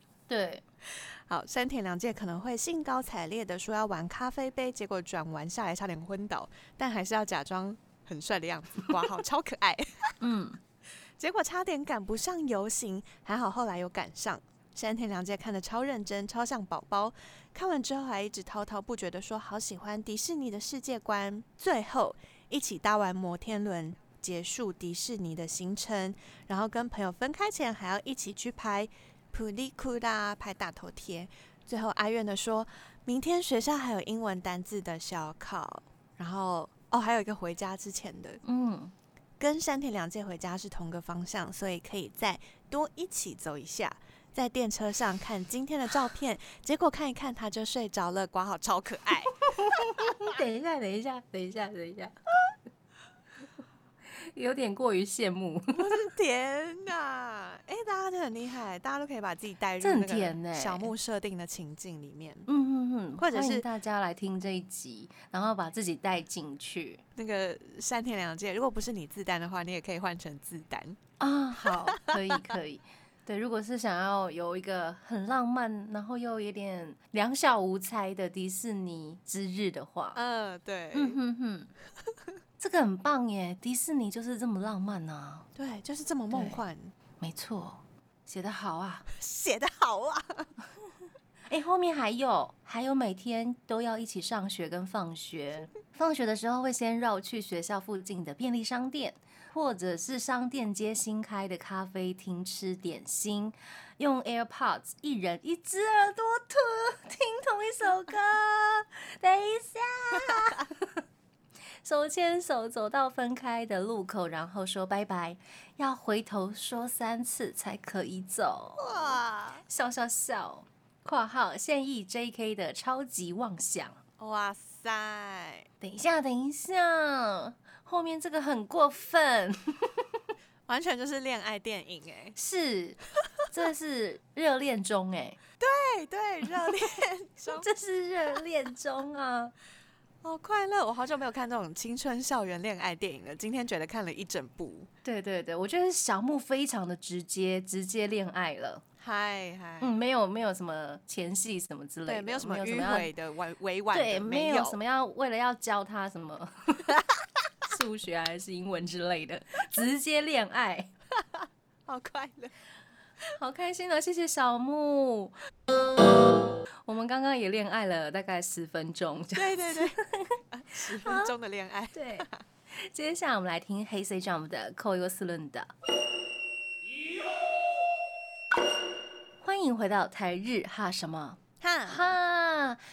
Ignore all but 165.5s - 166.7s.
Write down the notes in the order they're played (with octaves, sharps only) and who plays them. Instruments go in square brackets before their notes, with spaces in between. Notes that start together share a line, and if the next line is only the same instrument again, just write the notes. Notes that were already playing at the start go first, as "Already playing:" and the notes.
[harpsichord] C4
A2 E3 G3 A#3